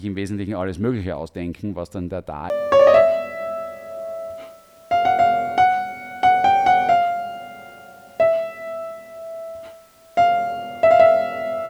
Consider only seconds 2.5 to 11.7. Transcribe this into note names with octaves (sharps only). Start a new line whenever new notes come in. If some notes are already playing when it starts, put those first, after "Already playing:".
Already playing: D5
C#5
D5
D#5
E5
F5
F#5
F5
F#5
F#5
G5
F#5
F5
E5
F5
E5
F5
E5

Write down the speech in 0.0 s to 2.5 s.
im Wesentlichen alles Mögliche ausdenken, was dann da da